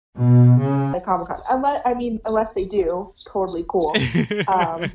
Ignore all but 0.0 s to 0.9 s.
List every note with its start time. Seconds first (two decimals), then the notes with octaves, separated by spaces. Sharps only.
0.16 B2
0.59 C#3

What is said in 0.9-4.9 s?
a Comic Con. Unless, I mean, unless they do, totally cool. um,